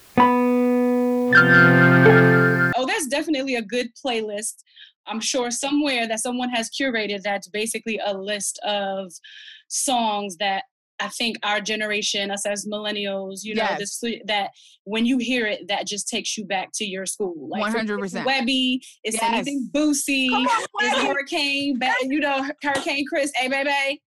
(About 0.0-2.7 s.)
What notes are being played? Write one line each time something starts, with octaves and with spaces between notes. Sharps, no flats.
B3 B5
C3 F3 F6 G6 A6
A4 G#5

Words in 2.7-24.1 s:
Oh, that's definitely a good playlist. I'm sure somewhere that someone has curated that's basically a list of songs that I think our generation, us as millennials, you know, yes. this that when you hear it, that just takes you back to your school. Like one hundred percent. Webbie, it's yes. anything Boosie, it's Hurricane, you know, Hurricane Chris, hey baby.